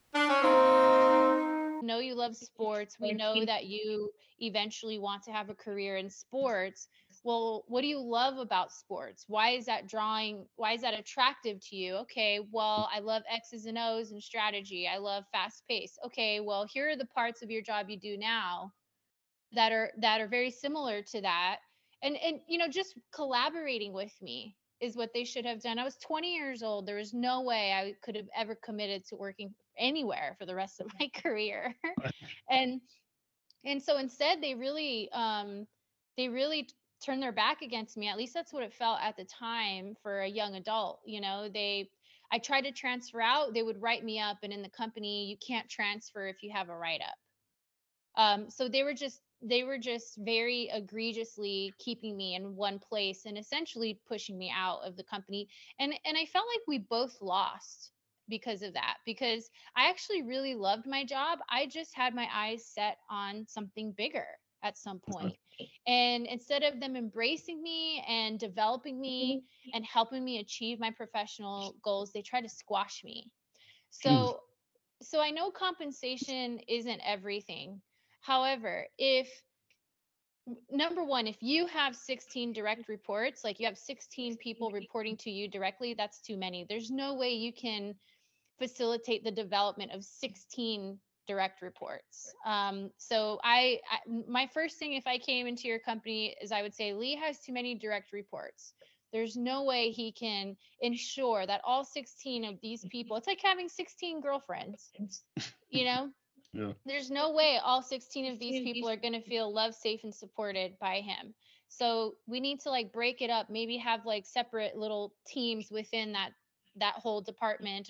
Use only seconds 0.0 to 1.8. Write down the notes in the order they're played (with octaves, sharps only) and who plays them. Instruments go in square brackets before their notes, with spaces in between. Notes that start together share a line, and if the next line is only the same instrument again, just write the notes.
[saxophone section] D4
C#4
[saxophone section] A#3 C4 [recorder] D#4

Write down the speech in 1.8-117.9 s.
know you love sports. We know that you eventually want to have a career in sports. Well, what do you love about sports? Why is that drawing? Why is that attractive to you? Okay, well, I love X's and O's and strategy. I love fast pace. Okay, well, here are the parts of your job you do now that are that are very similar to that. And and you know, just collaborating with me is what they should have done. I was 20 years old. There was no way I could have ever committed to working anywhere for the rest of my career. and and so instead they really um they really turned their back against me. At least that's what it felt at the time for a young adult. You know, they I tried to transfer out, they would write me up, and in the company, you can't transfer if you have a write up. Um, so they were just they were just very egregiously keeping me in one place and essentially pushing me out of the company. And and I felt like we both lost because of that because I actually really loved my job. I just had my eyes set on something bigger at some point. And instead of them embracing me and developing me mm-hmm. and helping me achieve my professional goals, they try to squash me. Mm. So so I know compensation isn't everything. However, if number one, if you have 16 direct reports, like you have 16 people reporting to you directly, that's too many. There's no way you can facilitate the development of 16 direct reports. Um, so I, I, my first thing if I came into your company is I would say Lee has too many direct reports. There's no way he can ensure that all 16 of these people, it's like having 16 girlfriends, you know? Yeah. There's no way all 16 of these people are going to feel loved, safe, and supported by him. So we need to like break it up, maybe have like separate little teams within that that whole department